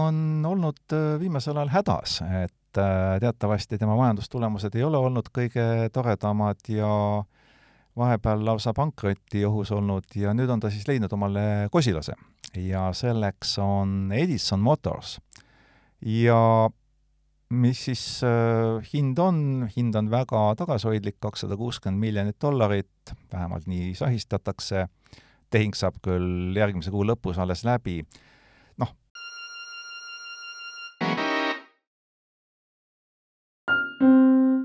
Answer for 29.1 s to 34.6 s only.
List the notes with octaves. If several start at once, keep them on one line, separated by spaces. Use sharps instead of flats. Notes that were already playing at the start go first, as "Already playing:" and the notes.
F6
E3 F#3 G#3 A#3 B3 C#4
C#4 D#4 E4 G4 A#4
F6
C4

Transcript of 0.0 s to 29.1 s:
on olnud äh, viimasel ajal hädas, et äh, teatavasti tema majandustulemused ei ole olnud kõige toredamad ja vahepeal lausa pankroti ohus olnud ja nüüd on ta siis leidnud omale kosilase ja selleks on Edison Motors. ja mis siis äh, hind on, hind on väga tagasihoidlik, kakssada kuuskümmend miljonit dollarit, vähemalt nii sahistatakse, tehing saab küll järgmise kuu lõpus alles läbi. noh,